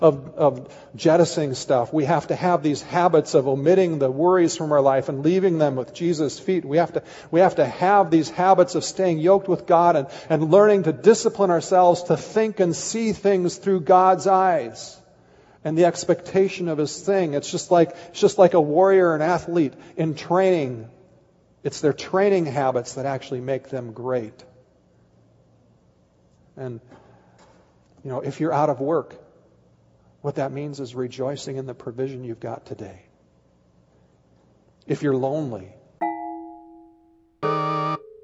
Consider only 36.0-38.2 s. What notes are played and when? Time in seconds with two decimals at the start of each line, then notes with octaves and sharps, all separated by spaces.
36.01 E4 F5 G#5
37.43 D#3 G#4 A4 C5 D5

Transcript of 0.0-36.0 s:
of, of jettisoning stuff. We have to have these habits of omitting the worries from our life and leaving them with Jesus' feet. We have to, we have to have these habits of staying yoked with God and, and learning to discipline ourselves to think and see things through God's eyes and the expectation of his thing. It's just like, it's just like a warrior, an athlete in training. It's their training habits that actually make them great. And, you know, if you're out of work, what that means is rejoicing in the provision you've got today. If you're lonely,